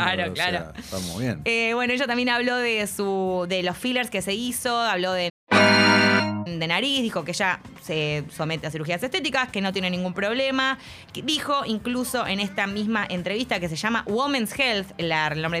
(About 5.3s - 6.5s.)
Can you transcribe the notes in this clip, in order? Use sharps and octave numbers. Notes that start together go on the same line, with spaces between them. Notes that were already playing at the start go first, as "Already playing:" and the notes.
G#2 G3 B3 D#4 E4 F6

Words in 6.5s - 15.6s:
de nariz, dijo que ella se somete a cirugías estéticas, que no tiene ningún problema. Que dijo incluso en esta misma entrevista que se llama Women's Health, la- el nombre